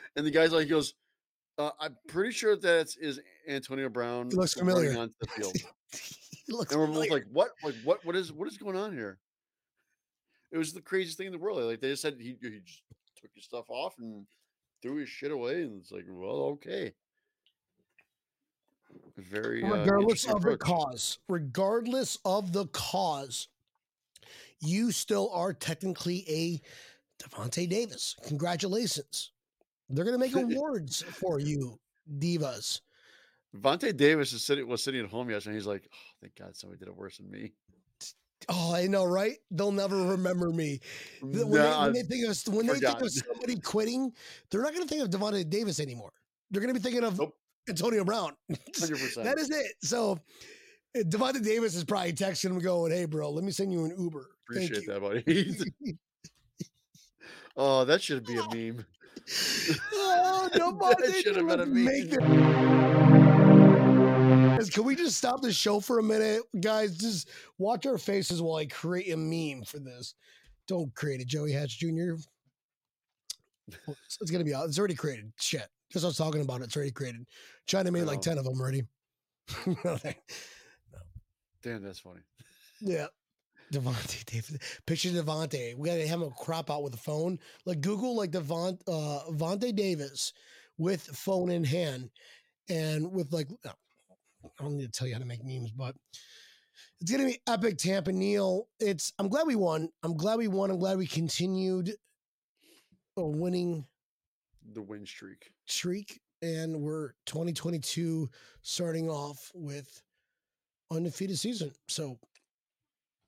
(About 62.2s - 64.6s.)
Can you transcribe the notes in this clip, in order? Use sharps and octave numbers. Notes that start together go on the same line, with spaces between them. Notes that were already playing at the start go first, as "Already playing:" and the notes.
Already playing: C3 D#3
D#3 G3
C3
C3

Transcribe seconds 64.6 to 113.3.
this. Can we just stop the show for a minute, guys? Just watch our faces while I create a meme for this. Don't create it, Joey Hatch Jr. It's, gonna be out. It's already created. Shit. Just us talking about it. It's already created. China made like ten of them already. no. Damn, that's funny. yeah. Devontae Davis. Picture Devontae. We gotta have him crop out with a phone. Like Google like Devon uh Vontae Davis with phone in hand and with like I don't need to tell you how to make memes, but it's gonna be epic Tampa Neil. It's I'm glad we won. I'm glad we won. I'm glad we continued a winning The win streak. streak. And we're 2022 starting off with undefeated season. So what